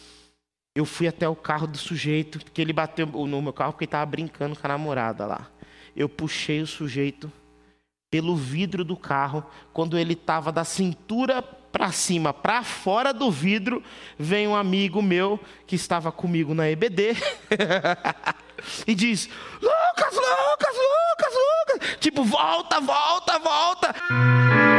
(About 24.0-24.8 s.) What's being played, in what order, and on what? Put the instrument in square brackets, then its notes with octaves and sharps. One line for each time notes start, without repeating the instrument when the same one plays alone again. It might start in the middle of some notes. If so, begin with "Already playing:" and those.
Already playing: [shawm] F4
[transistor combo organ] B2
A3 D4 G#4 B4